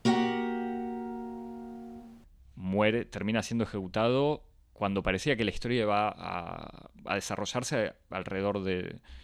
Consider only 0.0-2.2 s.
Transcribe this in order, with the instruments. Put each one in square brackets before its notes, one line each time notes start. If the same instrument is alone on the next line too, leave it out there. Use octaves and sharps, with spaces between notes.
[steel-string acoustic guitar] A#3 F#4 G4 F#5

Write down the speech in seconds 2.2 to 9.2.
muere, termina siendo ejecutado cuando parecía que la historia iba a, desarrollarse alrededor de,